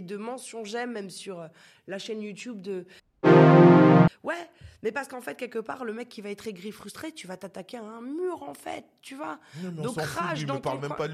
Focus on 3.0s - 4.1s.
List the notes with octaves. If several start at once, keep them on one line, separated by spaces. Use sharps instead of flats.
C3 D#3 F3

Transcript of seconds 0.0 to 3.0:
de mentions j'aime, même sur euh, la chaîne YouTube de...